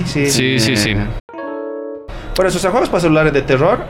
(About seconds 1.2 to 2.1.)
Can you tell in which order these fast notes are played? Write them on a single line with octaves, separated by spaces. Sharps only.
A#4 E4 C#5 D4 A4